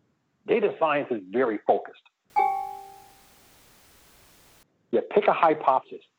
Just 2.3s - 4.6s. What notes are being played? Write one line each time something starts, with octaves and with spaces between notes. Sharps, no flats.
G4 G5 G#5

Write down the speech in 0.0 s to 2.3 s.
Data science is very focused.